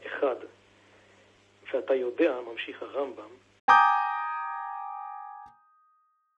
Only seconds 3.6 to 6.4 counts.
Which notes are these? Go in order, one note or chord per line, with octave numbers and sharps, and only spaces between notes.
G5 G#5 A#5 D6 D#6 G6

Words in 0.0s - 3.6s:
אחד, ואתה יודע, ממשיך הרמב"ם,